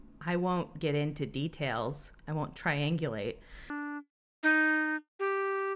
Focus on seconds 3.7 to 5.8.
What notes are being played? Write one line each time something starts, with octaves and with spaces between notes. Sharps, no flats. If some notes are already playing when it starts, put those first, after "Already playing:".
Already playing: D4
D#4
G4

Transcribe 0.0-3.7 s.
I won't get into details, I won't triangulate,